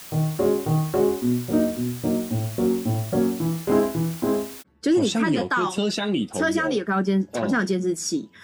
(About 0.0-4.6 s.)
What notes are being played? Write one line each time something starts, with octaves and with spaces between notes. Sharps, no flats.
D#3
G#3 C#4 F#4
D#3
G#3 C#4 F#4
B2
F#3 A#3 D#4
B2
F#3 A#3 D#4
A2
F#3 A#3 C#4 F#4
A2
F#3 A#3 C#4 F#4
E3
G#3 C4 E4
E3
G#3 C4 E4